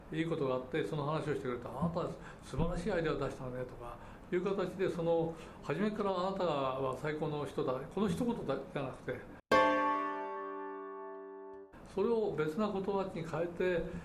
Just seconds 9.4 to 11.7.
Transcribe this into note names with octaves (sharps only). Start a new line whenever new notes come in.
G3 D4 C5 E5 A5 C#6 A6